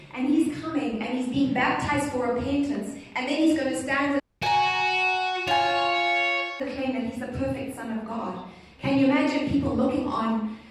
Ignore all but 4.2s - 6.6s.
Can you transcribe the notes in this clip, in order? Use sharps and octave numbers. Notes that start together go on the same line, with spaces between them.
F#4 G#5 A#5
F4 C#5 G#5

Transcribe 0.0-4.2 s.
And he's coming and he's being baptized for repentance, and then he's going to stand